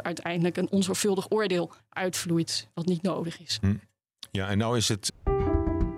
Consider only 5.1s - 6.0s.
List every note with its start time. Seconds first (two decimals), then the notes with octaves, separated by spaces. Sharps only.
5.27 C3 G4
5.40 F2
5.46 E4
5.53 E2
5.67 F2 E4
5.81 F3